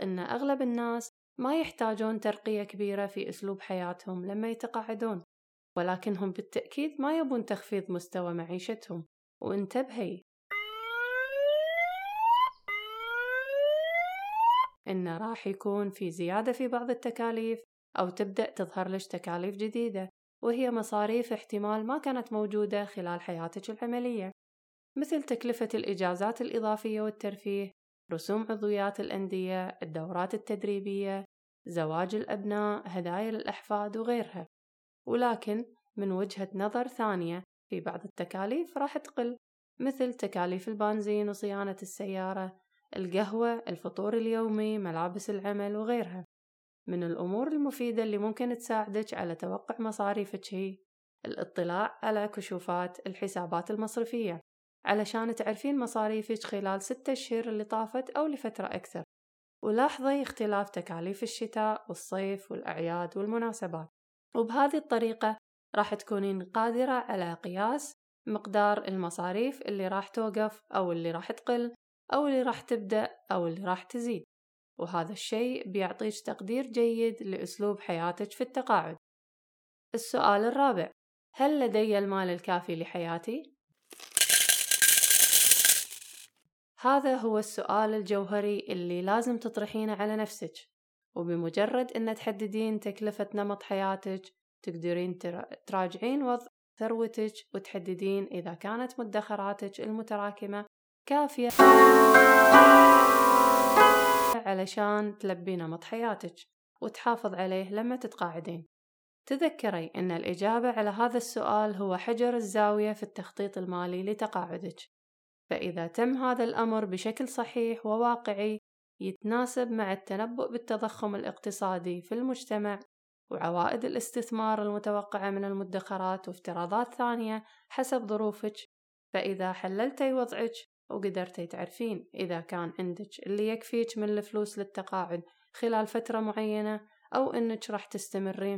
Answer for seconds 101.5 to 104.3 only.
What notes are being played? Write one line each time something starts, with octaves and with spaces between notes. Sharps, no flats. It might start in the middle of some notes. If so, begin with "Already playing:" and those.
A3 C4 C#4 F#4
C5 E5 F#5 G5
C4 C#4 G4 B4
G#4 B4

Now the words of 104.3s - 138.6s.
علشان تلبي نمط حياتك وتحافظ عليه لما تتقاعدين. تذكري أن الإجابة على هذا السؤال هو حجر الزاوية في التخطيط المالي لتقاعدك. فإذا تم هذا الأمر بشكل صحيح وواقعي يتناسب مع التنبؤ بالتضخم الاقتصادي في المجتمع وعوائد الاستثمار المتوقعة من المدخرات وافتراضات ثانية حسب ظروفك. فإذا حللتي وضعك وقدرتي تعرفين إذا كان عندك اللي يكفيك من الفلوس للتقاعد خلال فترة معينة أو إنك راح تستمرين